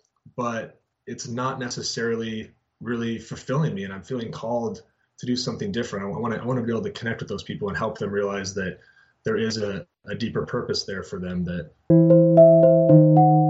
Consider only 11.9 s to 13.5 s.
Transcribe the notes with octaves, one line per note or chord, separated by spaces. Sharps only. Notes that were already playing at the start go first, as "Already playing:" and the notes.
Already playing: E3 E4 C5
C5
E5
C5
D#3 D#4 C5
F#5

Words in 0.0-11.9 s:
but it's not necessarily really fulfilling me and I'm feeling called to do something different I want to I want to be able to connect with those people and help them realize that there is a, a deeper purpose there for them that